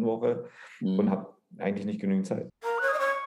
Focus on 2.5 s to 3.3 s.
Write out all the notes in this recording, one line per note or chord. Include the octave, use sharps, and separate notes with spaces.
A#4 A#5
C#5 F#6
D#5 D#6
C#5 C#6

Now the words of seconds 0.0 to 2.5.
Woche mhm. und habe eigentlich nicht genügend Zeit.